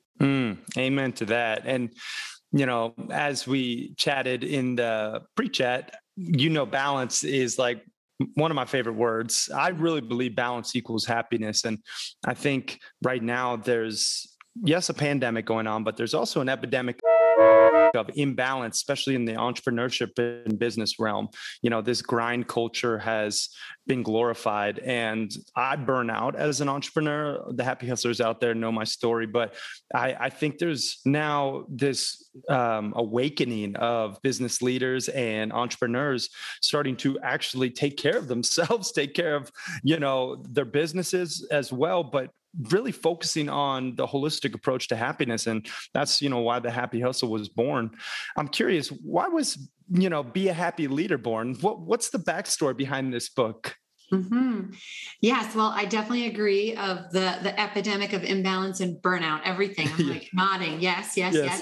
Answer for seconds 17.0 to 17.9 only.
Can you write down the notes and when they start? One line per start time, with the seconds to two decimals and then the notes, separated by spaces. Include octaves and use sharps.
17.01 A#4 E5
17.19 A#4
17.36 E4 C#5
17.54 A#4
17.70 D#4 E5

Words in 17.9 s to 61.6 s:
of imbalance, especially in the entrepreneurship and business realm. You know, this grind culture has been glorified, and I burn out as an entrepreneur. The happy hustlers out there know my story, but I, I think there's now this um, awakening of business leaders and entrepreneurs starting to actually take care of themselves, take care of you know their businesses as well, but really focusing on the holistic approach to happiness and that's you know why the happy hustle was born i'm curious why was you know be a happy leader born what what's the backstory behind this book Mm-hmm. Yes, well, I definitely agree of the the epidemic of imbalance and burnout. Everything. I'm like nodding. Yes, yes, yes.